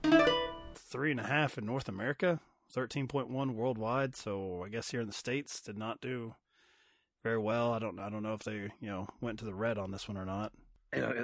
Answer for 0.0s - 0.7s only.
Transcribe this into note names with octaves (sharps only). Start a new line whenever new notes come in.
D#4
E4
D5
B4